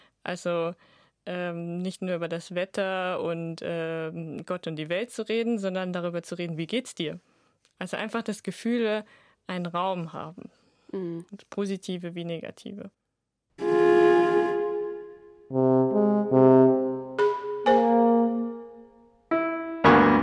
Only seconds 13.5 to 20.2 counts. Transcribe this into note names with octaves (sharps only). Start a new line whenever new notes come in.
F4 G#4
C3
G#3
C3
G#4 B5
A#3 G#4 C5 G#5
E4
D2 G2 A#3 B3 G#5 C#6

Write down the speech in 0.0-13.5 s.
Also ähm, nicht nur über das Wetter und ähm, Gott und die Welt zu reden, sondern darüber zu reden, wie geht's dir? Also einfach, dass Gefühle einen Raum haben. Mhm. Positive wie negative.